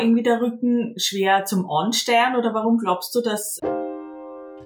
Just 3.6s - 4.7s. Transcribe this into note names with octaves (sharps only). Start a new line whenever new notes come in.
D#4 G4 C5 F5